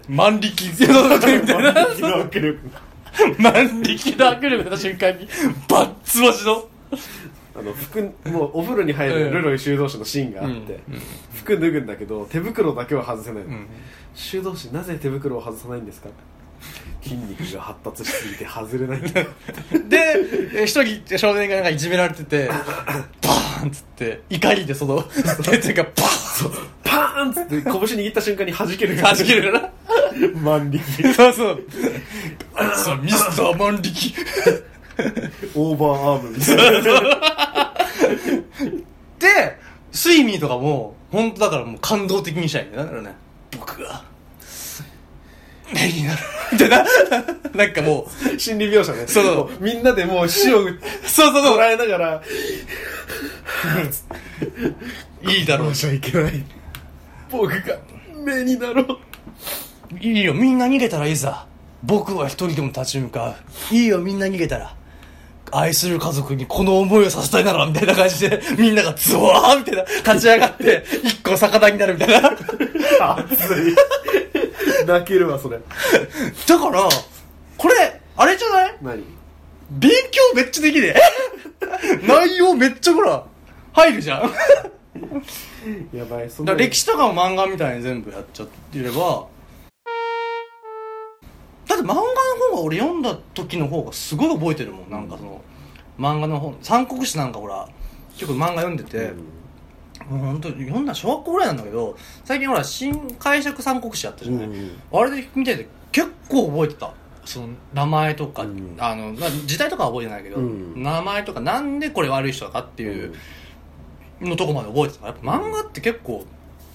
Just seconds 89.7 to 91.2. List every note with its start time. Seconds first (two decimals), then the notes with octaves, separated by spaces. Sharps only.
89.87 A#4
90.64 A4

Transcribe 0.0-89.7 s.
万力。みたいな。バキバキの握力万力の握力の瞬間にバッツバチの。あの服もうお風呂に入るルロイ修道士のシーンがあって、服脱ぐんだけど手袋だけは外せないの、ん。修道士なぜ手袋を外さないんですか？筋肉が発達しすぎて外れないんだでえ一人少年がなんかいじめられててバーンっつって怒りでその手がバーン。パーンっつって拳握った瞬間に弾ける弾けるから万力。そうそう。そうミスター万力。オーバーアーム。みたいなでスイミーとかも本当だからもう感動的にしたいんだよだからね。僕が目になる。みたいななんかもう。心理描写ね。そう。もみんなでもう死をそうそうそう。捉えながら。いいだろう。しちゃいけない。僕が目になろう。いいよ。みんな逃げたらいいさ。僕は一人でも立ち向かう。いいよ。みんな逃げたら。愛する家族にこの思いをさせたいなら。みたいな感じで。みんながズワーみたいな。立ち上がって。一個魚になるみたいな。熱い泣けるわそれ。らこれあれじゃない？何？勉強めっちゃできねえ。内容めっちゃほら入るじゃん。やばいそんなだから歴史とかも漫画みたいに全部やっちゃってれば